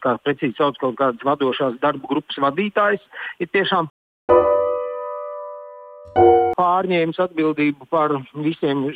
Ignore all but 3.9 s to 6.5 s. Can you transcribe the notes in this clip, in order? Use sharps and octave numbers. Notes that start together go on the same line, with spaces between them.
B4 D5 B5 D#6
F4 A#4 F#5